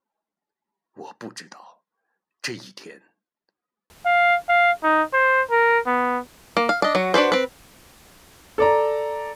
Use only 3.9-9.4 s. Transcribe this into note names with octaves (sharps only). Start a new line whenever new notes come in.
F5
F5
D#4
C5
A#4
B3
A#3
F5
D4 D#5
F#3 F#4
D4 F#4 B4 C5
C4 B4
A4 D5 A#5